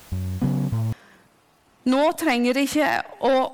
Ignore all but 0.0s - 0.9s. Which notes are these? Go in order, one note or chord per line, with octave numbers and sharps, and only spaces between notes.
F#2
C#3 F#3 B3
A2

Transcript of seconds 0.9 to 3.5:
Nå trenger jeg ikke å